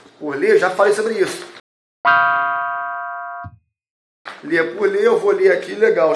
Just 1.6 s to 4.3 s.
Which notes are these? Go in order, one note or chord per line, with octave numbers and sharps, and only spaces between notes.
F5 B5 C#6 D#6 F6 G6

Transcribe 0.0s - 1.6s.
por ler, já falei sobre isso.